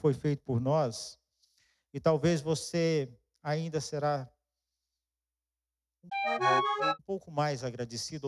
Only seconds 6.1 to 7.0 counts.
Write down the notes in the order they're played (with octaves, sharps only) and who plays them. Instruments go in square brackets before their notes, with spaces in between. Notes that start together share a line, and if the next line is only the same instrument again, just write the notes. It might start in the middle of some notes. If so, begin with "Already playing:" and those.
[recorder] G5
[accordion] A#3 D#5
[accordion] C3 F#4 G#5 [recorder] C#6
[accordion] G#4
[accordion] D#3 C#5 G#5 [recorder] E6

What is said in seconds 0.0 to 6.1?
foi feito por nós, e talvez você ainda será um